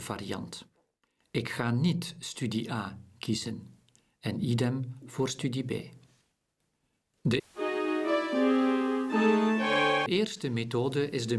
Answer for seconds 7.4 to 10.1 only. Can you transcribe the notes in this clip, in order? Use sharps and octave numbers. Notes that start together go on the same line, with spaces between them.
D#4 F#4 G#4 D#5
E4 D5
C4 G4 G#4
G#3 A3 D#4 G#4 A4 A5
D3 C5 C#5 G5 G#5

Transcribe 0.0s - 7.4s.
variant. Ik ga niet studie A kiezen en idem voor studie B. De